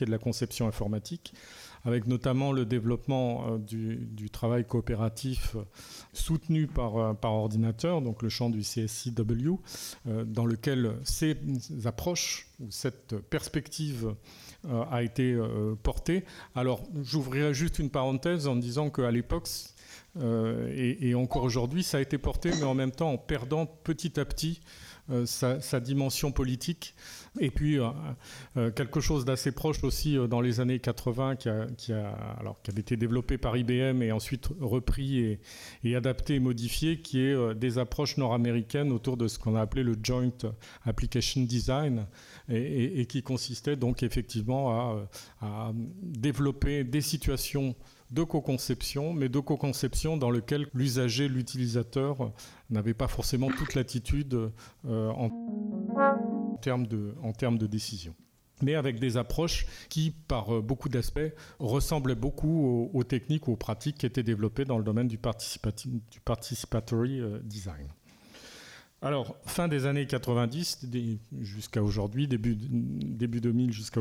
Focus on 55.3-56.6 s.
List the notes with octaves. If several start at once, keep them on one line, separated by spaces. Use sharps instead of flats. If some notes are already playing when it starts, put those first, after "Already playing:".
Already playing: A#3
G#3
F#3
A#3
G#3 C#4
A#3
C#4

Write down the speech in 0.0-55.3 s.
de la conception informatique avec notamment le développement euh, du, travail coopératif euh, soutenu par, euh, par ordinateur, donc le champ du CSCW, dans lequel ces approches ou cette perspective a été portée. Alors, j'ouvrirai juste une parenthèse en disant qu'à l'époque, et, encore aujourd'hui, ça a été porté, mais en même temps en perdant petit à petit sa, dimension politique. Et puis, euh, euh, quelque chose d'assez proche aussi euh, dans les années 80 qui, a, alors, qui avait été développé par IBM et ensuite repris et, adapté et modifié, qui est des approches nord-américaines autour de ce qu'on a appelé le Joint Application Design et, qui consistait donc effectivement à développer des situations de co-conception, mais de co-conception dans lequel l'usager, l'utilisateur n'avait pas forcément toute l'attitude en,